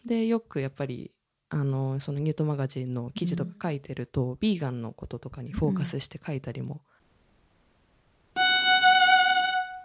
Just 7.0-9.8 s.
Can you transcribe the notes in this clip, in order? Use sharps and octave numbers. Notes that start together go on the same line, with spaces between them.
F#5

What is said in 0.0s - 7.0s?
でよくやっぱりあのそのニュートマガジンの記事とか書いてると、ビーガンのこととかにフォーカスして書いたりも